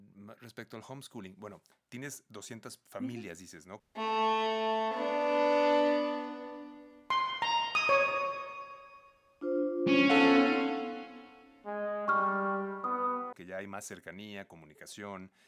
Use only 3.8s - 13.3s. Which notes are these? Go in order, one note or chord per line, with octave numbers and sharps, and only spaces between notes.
A3
B3 D4
C6
A#5
D#6
C#5
D4 F4 C5
C#4
B3 D#4 A4 F5 F#5 C6
G#3
G3 C#6 F6
B3 D#6